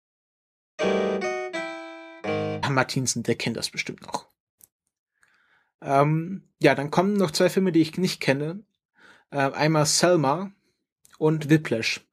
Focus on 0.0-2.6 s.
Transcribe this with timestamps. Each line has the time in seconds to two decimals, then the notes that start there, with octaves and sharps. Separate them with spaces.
0.79 F#2 E3 G3 A3 D#4 D#5
1.22 F#4 D#5
1.54 E4 E5 G5
2.24 G#2 D#3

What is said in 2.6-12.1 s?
Herr Martinsen, der kennt das bestimmt noch. Ähm, ja, dann kommen noch zwei Filme, die ich nicht kenne. Äh, einmal Selma und Whiplash.